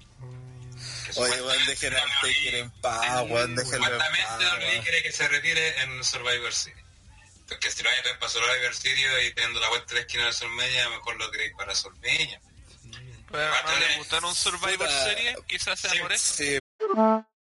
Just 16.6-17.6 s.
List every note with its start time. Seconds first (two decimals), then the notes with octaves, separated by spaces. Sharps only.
16.80 A4
16.88 G4
16.95 A3